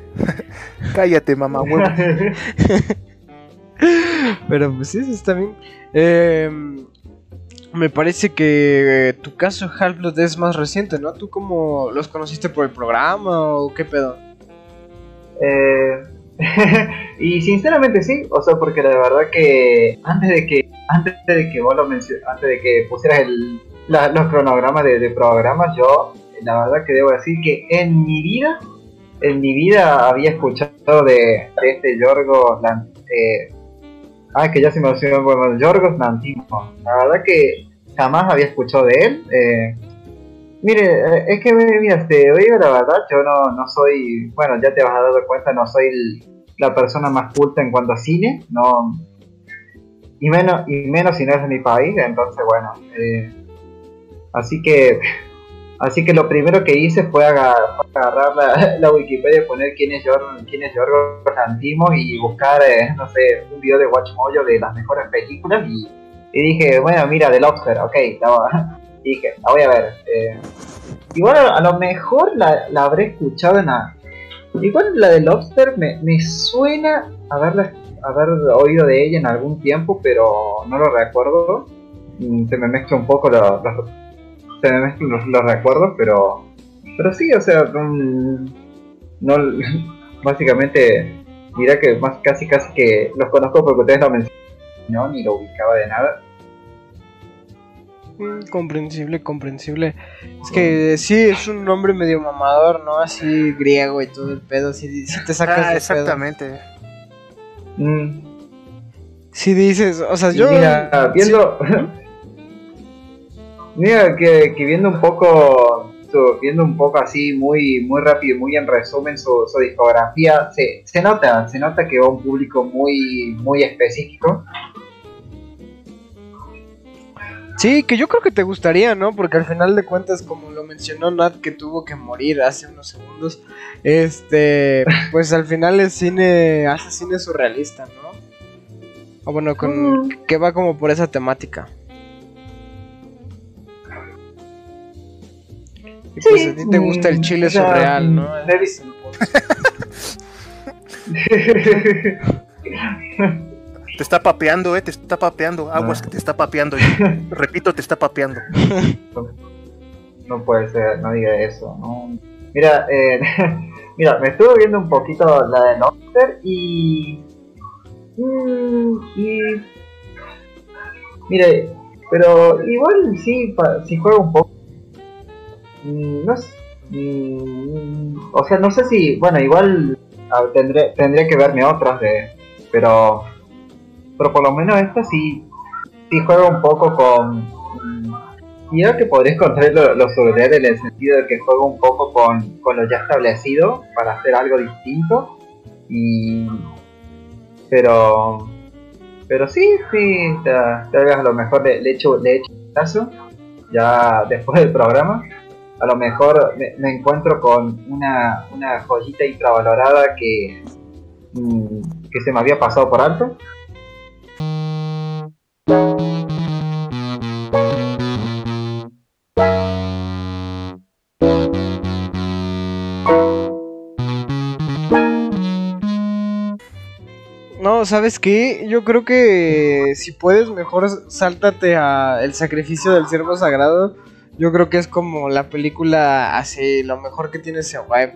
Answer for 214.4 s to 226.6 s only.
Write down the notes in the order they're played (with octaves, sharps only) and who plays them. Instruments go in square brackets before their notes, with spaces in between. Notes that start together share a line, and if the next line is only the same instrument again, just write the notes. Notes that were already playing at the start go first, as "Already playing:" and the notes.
Already playing: [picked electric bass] D#3
[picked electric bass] E3 [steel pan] D#4 G#4 C#5 F#5
[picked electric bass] E3
D#3
E3
D#3
D#3
B2
A#2
[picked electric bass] A#2 [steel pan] A#4 C#5 G#5 C#6
[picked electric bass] C#3
B2
B2
G#2
A#2
A#2
[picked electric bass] F#2 [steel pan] A#4 E5 G#5
[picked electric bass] E2 [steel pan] C#4 E4 B4
[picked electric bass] F#2
F#2
F#2
[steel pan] E4 B4 E5 A#5 C#6
[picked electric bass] B2
C#3
D#3
C#3
D#3
[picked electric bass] A#3 [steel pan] D#4 A#4 D#5 G#5
[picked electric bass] G#3
F#3
G#3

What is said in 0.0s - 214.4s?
Cállate, mamá, huevo. Pero pues sí, eso está bien. Eh, me parece que tu caso Half-Blood es más reciente, ¿no? ¿Tú cómo los conociste por el programa o qué pedo? Eh, y sinceramente sí, o sea, porque la verdad que antes de que antes de que vos lo antes de que pusieras el, la- los cronogramas de, de programas, yo la verdad que debo decir que en mi vida, en mi vida había escuchado de, este Yorgos Lan- eh, ah, que ya se me olvidó, bueno, Yorgos Lanthimos. La verdad que jamás había escuchado de él. eh, Mire, eh, es que, mira, te digo la verdad, yo no, no soy, bueno, ya te vas a dar cuenta, no soy la persona más culta en cuanto a cine, no, y menos, y menos si no es de mi país, entonces, bueno, eh, así que, así que lo primero que hice fue agarrar, la, Wikipedia y poner quién es Yorgos, quién es Lanthimos y buscar, eh, no sé, un video de Watch Mojo de las mejores películas y, y dije, bueno, mira, The Lobster, ok, estaba, y dije, la voy a ver. eh. igual a, a lo mejor la, la habré escuchado en la... Igual la de Lobster me, me suena haberla, haber oído de ella en algún tiempo, pero no lo recuerdo. Mm, Se me mezcla un poco los, los- se me mezclan los, los recuerdos, pero pero sí, o sea, mm, no básicamente dirá que más casi casi que los conozco porque ustedes lo mencionaron ni lo ubicaba de nada. Mm, comprensible, comprensible. Es que sí, es un nombre medio mamador, ¿no? Así griego y todo el pedo. Si, te sacas Ah, de exactamente. Mm, Si dices, o sea, yo. mira, viendo. mira, que, que viendo un poco. su- viendo un poco así, muy muy rápido y muy en resumen su, su discografía, se, se nota, se nota que va a un público muy, muy específico. Sí, que yo creo que te gustaría, ¿no? Porque al final de cuentas, como lo mencionó Nat, que tuvo que morir hace unos segundos, este, pues al final el cine hace cine surrealista, ¿no? O bueno, con, que va como por esa temática. Y pues a ti te gusta el chile o sea, surreal, ¿no? Te está papeando, eh, te está papeando. Aguas Ah. que te está papeando. Repito, te está papeando. no puede ser, no diga eso. No. Mira, eh, mira, me estuve viendo un poquito la de Lobster y. mm, y. Mire, pero igual sí, pa- sí juega un poco. Mm, No sé. mm, o sea, no sé si. Bueno, igual ah, tendré, tendría que verme otras de. Pero. Pero por lo menos esta sí. Sí juega un poco con. mm, y creo que podría encontrar lo, lo en el sentido de que juega un poco con, con lo ya establecido para hacer algo distinto. Y. Pero. Pero sí, sí, ta- tal vez a lo mejor le, le echo, le echo un vistazo ya después del programa. A lo mejor me, me encuentro con una, una joyita infravalorada que, mm, que se me había pasado por alto.